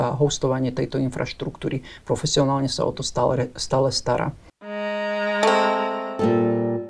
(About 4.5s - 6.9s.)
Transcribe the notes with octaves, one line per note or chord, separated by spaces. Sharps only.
G#3 A#5
A3 C4
A#2 G3 A4